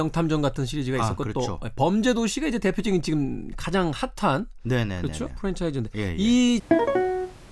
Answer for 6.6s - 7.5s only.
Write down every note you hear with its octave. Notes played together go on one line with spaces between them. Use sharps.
E4
A#4
C#5
F#4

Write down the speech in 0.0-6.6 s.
명탐정 같은 시리즈가 아, 있었고 아, 그렇죠. 또 범죄 도시가 이제 대표적인 지금 가장 핫한 네네 그렇죠 프랜차이즈인데 예, 예. 이